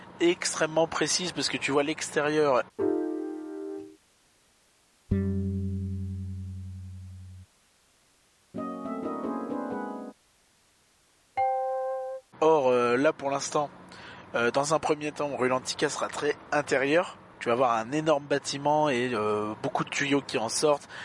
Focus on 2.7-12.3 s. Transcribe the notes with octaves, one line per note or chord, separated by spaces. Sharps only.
D#4 F4 G4 A4
F#2 G3
F#3 A#3 C#4 F#4 D#5
A3 C4 E5
D4 E4 F#4 A#4 D#5
A#3 C#4 E4 G#4 C5
C4 D4 B4 C5
G#3 G#4 B4 F#5
C5 G5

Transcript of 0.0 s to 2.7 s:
extrêmement précise parce que tu vois l'extérieur.